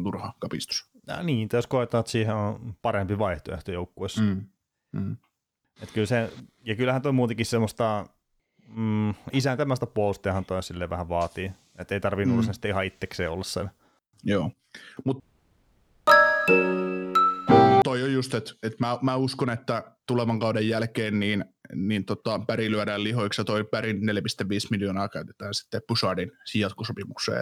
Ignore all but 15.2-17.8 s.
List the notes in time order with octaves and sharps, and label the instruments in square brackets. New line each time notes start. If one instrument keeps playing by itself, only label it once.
[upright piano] D5 D#5 A#5 [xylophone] D#6 E6 G#6
[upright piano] F#3 C#4 A#4 [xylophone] E7
[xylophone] E6
[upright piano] C2 A2 A#4 [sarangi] G4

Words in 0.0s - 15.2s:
turha kapistus. Ja niin, jos koetaan, että siihen on parempi vaihtoehto joukkueessa. Mm. Mm. Et kyllä se, ja kyllähän tuo muutenkin semmoista mm, isän tämmöistä puolustajahan toi sille vähän vaatii. Että ei tarvii mm. ihan itsekseen olla sen. Joo, mutta